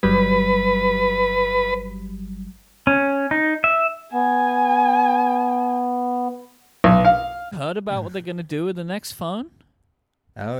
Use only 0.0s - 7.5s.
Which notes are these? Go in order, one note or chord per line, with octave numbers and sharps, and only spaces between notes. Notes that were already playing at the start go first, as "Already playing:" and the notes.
G1 F#3 G3 B4
C#4
D#4
E5
B3 G#5
B1
F5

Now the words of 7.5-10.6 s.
heard about what they're going to do with the next phone? Oh